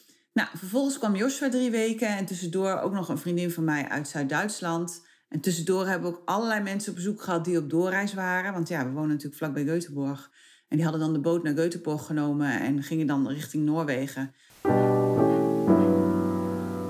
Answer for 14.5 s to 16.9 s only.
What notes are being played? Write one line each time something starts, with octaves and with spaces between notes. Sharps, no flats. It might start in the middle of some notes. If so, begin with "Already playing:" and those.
B2 G3 D4 G4
E3 A3 C#4 G4
G2 F#3 B3 E4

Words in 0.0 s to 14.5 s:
Nou, vervolgens kwam Joshua drie weken. En tussendoor ook nog een vriendin van mij uit Zuid-Duitsland. En tussendoor hebben we ook allerlei mensen op bezoek gehad die op doorreis waren. Want ja, we wonen natuurlijk vlakbij Göteborg. En die hadden dan de boot naar Göteborg genomen en gingen dan richting Noorwegen.